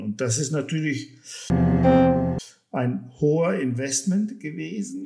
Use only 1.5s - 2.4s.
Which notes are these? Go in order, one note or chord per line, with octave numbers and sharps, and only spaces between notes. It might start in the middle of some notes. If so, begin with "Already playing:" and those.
Already playing: E2 C3 F3
C4